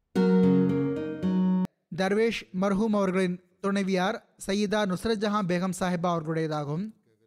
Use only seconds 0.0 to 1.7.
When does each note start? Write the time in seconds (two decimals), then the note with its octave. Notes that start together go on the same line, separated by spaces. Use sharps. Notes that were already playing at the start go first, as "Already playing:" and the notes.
0.15 F#3 F#4 A#4
0.43 C#3
0.69 A#3
0.96 D#4
1.23 F#3